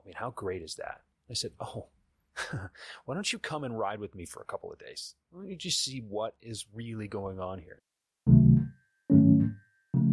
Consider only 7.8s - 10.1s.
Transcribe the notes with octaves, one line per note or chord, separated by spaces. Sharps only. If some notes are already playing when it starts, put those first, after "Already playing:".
C#2 C3 D#3 F#3 A3
G#2 D#3 F#3 A3 C#4
C#3 F3 A3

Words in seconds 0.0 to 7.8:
I mean, how great is that? I said, Oh, why don't you come and ride with me for a couple of days? Why don't you just see what is really going on here?